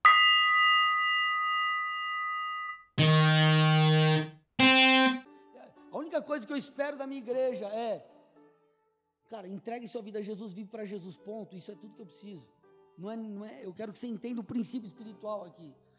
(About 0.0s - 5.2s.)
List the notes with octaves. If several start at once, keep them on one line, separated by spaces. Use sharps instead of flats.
D#6 B6
D#3
C4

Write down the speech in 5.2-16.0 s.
a única coisa que eu espero da minha igreja é, cara, entregue sua vida a Jesus, vive para Jesus, ponto. Isso é tudo que eu preciso. Não é, não é, eu quero que você entenda o princípio espiritual aqui.